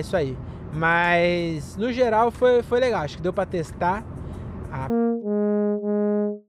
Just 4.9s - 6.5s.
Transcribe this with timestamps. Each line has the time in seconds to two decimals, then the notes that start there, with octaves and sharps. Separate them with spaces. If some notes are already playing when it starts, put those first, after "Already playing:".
Already playing: A#3
5.24 G#3
5.81 G#3